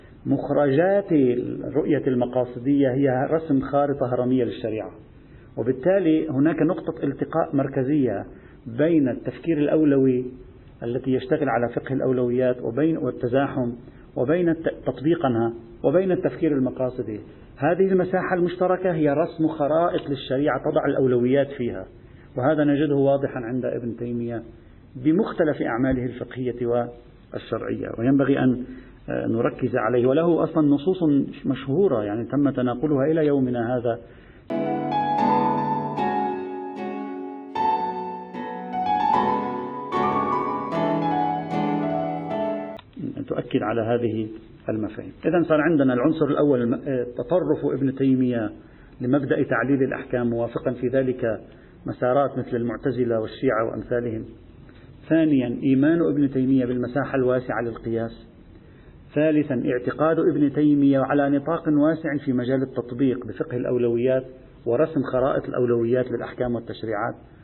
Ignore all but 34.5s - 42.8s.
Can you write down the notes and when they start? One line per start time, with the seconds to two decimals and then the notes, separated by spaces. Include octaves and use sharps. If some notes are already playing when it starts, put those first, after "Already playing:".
Already playing: D3 G#3 B3 E4 E5
34.65 F#5
34.92 G#5
35.18 D3 G#3 B3 E4 A5
35.29 B5
35.41 A5
35.58 A5
35.97 G#3 C#4 F#4 G#5
36.76 G#3 C#4 F#4
37.55 F#3 B3 F#4 A4 A5
38.34 F#3 B3 F#4 A4
38.73 F#5
38.86 G#5
39.00 A5
39.13 C#3 G#3 B3 F#4 A4 B5
39.92 C#3 G#3 B3 F#4 A4 C#6
40.03 D6
40.12 C#6
40.32 B5
40.72 E3 G#3 D4 A4 E5
41.02 G#5
41.11 F#5
41.50 E3 G#3 D4 A4 F#5
41.83 E5
41.90 F#5
42.30 G#3 D4 A4 E5